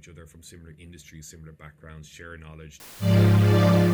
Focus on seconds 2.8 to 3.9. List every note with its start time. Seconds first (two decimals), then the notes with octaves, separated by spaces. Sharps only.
2.99 G#2 F3 D5
3.41 D5